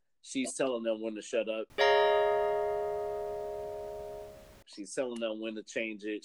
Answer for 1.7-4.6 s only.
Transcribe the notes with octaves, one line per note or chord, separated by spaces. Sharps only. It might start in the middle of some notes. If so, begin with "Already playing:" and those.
G#4 C#5 D#5 F5 A#5